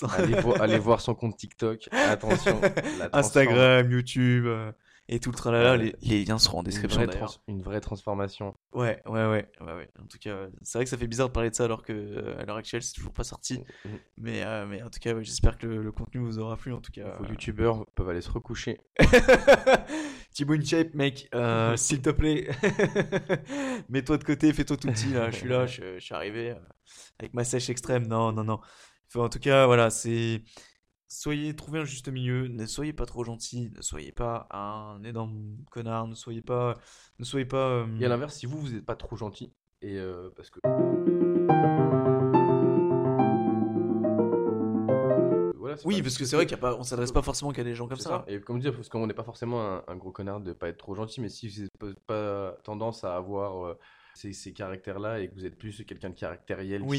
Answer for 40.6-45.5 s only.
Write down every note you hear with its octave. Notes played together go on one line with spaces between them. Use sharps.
C3 D#5
F3
F3
F3
F3
F3
D#3 G5
D#3
C3
C3
C3
C3
F3 A5
C3
F3
F3
C3
C3
A2 G5
F3
A2
A2
F3
A2
A2 D#5
F3 A#4
F3 A#4
A2 A4
A2
A2
C3 C5
C3
D#5
F3
F3 A4